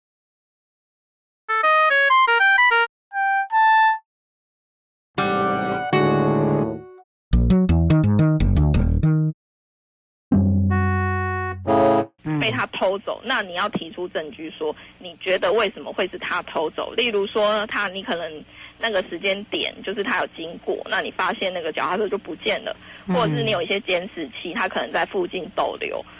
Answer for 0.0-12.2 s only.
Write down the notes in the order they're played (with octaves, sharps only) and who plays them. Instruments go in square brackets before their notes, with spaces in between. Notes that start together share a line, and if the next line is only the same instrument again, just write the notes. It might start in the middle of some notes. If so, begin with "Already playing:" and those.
[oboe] A4
D#5
C#5
C6
A#4
G5
B5
A#4
[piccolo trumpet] G5
A5
[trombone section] A1 G#2 C3 [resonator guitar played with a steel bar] G3 [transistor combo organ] F#5
[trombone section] D#2 A2 [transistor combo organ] D3 G#3 [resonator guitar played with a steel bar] F#4
[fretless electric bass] A#1
F#3
E2
D#3
G#2
D#3
F#1
D2
D#1
D#3
[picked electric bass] F#2 G3 C4
[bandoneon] F#4
A2 C#3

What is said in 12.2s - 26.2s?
被他偷走，那你要提出证据说，你觉得为什么会是他偷走？例如说，他你可能那个时间点就是他有经过，那你发现那个脚踏车就不见了，或者是你有一些监视器，他可能在附近逗留。